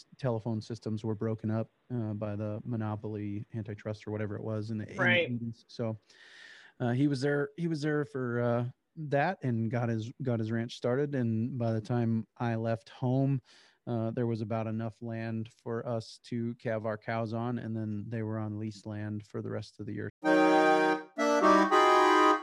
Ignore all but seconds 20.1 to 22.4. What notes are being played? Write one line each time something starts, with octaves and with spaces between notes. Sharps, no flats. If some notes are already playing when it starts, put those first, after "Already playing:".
D#3 F#3 D#4 G5
A#3 D4 E5
G3 D#4 E4 F#4 G4
D#4 F4 F#4 G#4 G5 B5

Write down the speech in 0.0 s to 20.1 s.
telephone systems were broken up uh, by the monopoly, antitrust, or whatever it was in the right. 80s. So uh, he was there. He was there for uh, that and got his got his ranch started. And by the time I left home, uh, there was about enough land for us to calve our cows on, and then they were on leased land for the rest of the year.